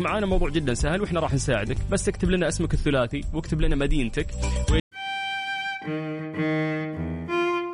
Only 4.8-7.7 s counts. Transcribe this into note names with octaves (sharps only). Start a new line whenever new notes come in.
G5
D#3
D#3
E2
F4